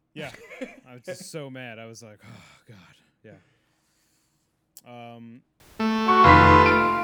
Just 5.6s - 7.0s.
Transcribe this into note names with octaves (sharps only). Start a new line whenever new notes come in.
A3
F#4 C#6
F1 D#3 F4 B4 F5 B6
F5 D7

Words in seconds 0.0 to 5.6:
Yeah, I was just so mad. I was like, oh god, yeah. Um,